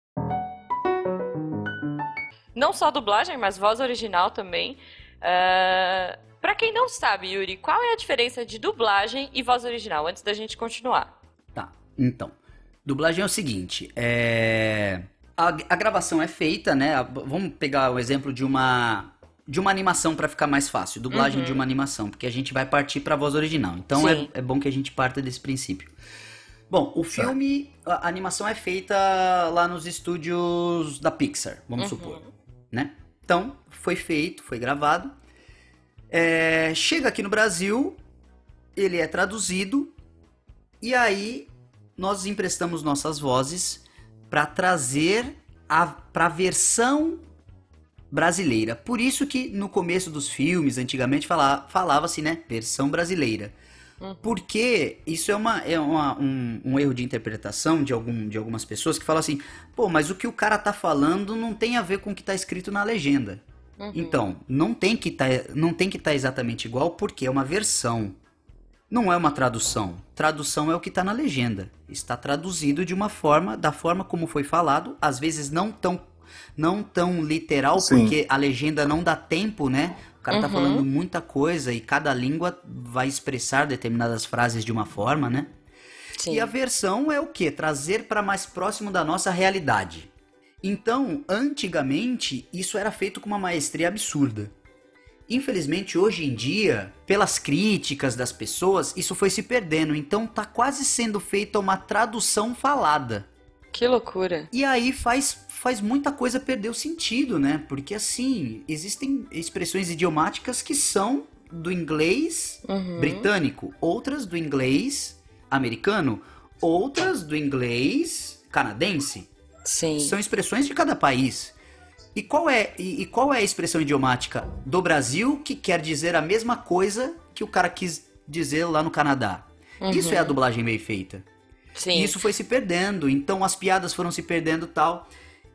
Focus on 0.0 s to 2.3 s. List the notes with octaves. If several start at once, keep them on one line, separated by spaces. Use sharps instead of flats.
E1
F#5
B5
F#4
F#3
B4
D#3
G#2
F#6
D3
A5
C#7